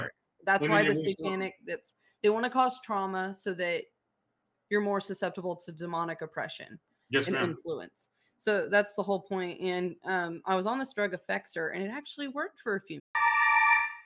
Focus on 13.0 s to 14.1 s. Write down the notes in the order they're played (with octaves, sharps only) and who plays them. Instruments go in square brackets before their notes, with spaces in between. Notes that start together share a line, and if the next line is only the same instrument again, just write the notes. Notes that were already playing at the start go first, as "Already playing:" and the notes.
[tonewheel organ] A5 A#5 D6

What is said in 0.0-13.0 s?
works. That's When why the satanic that's they want to cause trauma so that you're more susceptible to demonic oppression Yes, and ma'am. influence. So that's the whole point. And um, I was on this drug Effexor, and it actually worked for a few